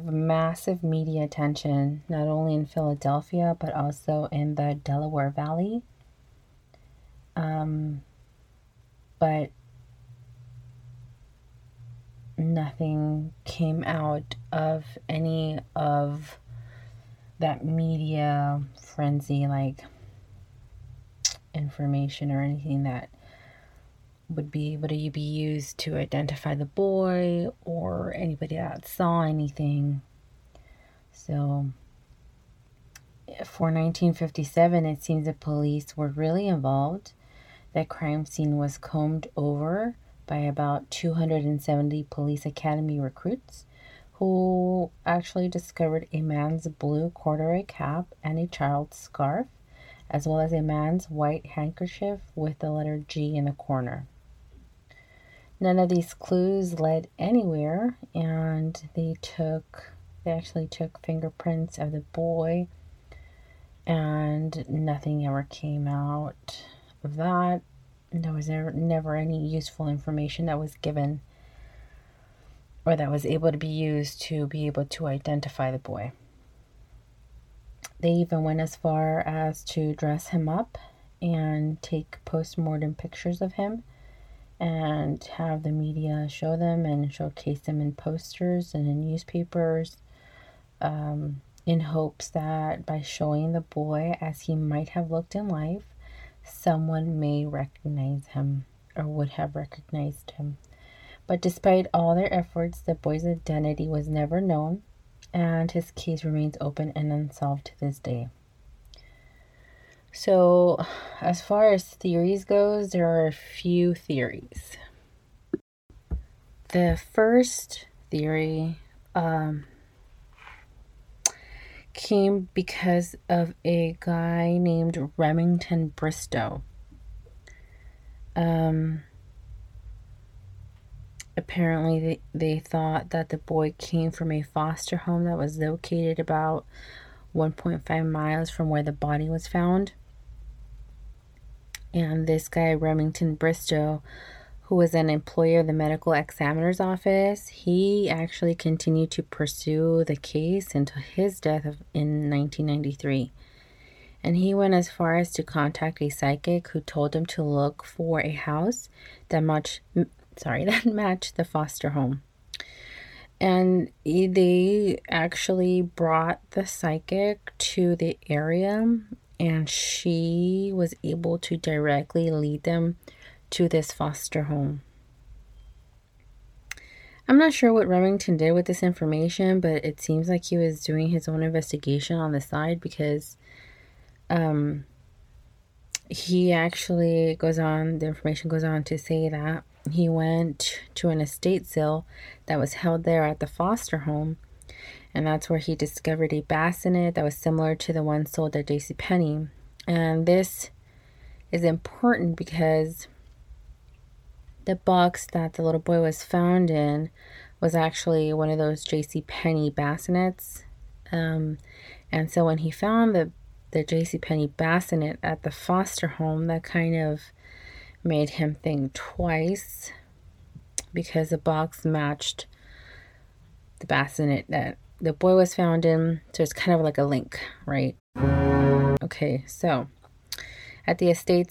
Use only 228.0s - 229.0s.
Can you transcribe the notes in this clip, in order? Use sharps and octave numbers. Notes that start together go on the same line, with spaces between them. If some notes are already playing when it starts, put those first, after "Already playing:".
E2 C#3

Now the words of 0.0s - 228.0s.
massive media attention, not only in Philadelphia, but also in the Delaware Valley. Um, but nothing came out of any of that media frenzy, like information or anything that would be able to be used to identify the boy or anybody that saw anything. So for 1957, it seems the police were really involved. The crime scene was combed over by about 270 police academy recruits who actually discovered a man's blue corduroy cap and a child's scarf, as well as a man's white handkerchief with the letter G in the corner. None of these clues led anywhere, and they took, they actually took fingerprints of the boy, and nothing ever came out of that. There was never, never any useful information that was given or that was able to be used to be able to identify the boy. They even went as far as to dress him up and take post mortem pictures of him and have the media show them and showcase them in posters and in newspapers um, in hopes that by showing the boy as he might have looked in life, someone may recognize him or would have recognized him. But despite all their efforts, the boy's identity was never known, and his case remains open and unsolved to this day. So, as far as theories goes, there are a few theories. The first theory um, came because of a guy named Remington Bristow. Um, apparently, they, they thought that the boy came from a foster home that was located about 1.5 miles from where the body was found. And this guy, Remington Bristow, who was an employee of the medical examiner's office, he actually continued to pursue the case until his death in 1993. And he went as far as to contact a psychic who told him to look for a house that matched, sorry, that matched the foster home. And they actually brought the psychic to the area and she was able to directly lead them to this foster home. I'm not sure what Remington did with this information, but it seems like he was doing his own investigation on the side because um, he actually goes on, the information goes on to say that he went to an estate sale that was held there at the foster home, and that's where he discovered a bassinet that was similar to the one sold at J.C. Penney. And this is important because the box that the little boy was found in was actually one of those J.C. Penney bassinets. Um, and so when he found the the J.C. Penney bassinet at the foster home, that kind of made him think twice because the box matched the bassinet that the boy was found in. So it's kind of like a link, right?